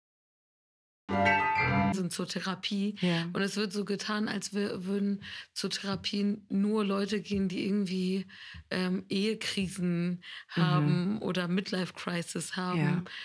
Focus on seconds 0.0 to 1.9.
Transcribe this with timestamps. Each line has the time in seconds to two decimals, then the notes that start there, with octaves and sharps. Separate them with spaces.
1.09 G2 G3 F5
1.25 A5 G6 B6 C#7 E7 F7
1.39 A5 D#6
1.55 E1 C7 D7
1.68 C#2 G2